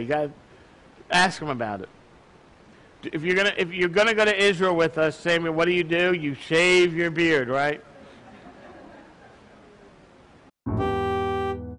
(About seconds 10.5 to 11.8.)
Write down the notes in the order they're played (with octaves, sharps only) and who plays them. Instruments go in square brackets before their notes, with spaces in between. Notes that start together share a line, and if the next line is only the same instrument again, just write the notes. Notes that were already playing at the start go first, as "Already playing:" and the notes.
[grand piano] A#1 F#2 A2
[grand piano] E2 G#2 B3 [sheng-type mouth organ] G4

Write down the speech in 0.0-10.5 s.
You got to ask him about it. If you're gonna if you're gonna go to Israel with us, Samuel, what do you do? You shave your beard, right?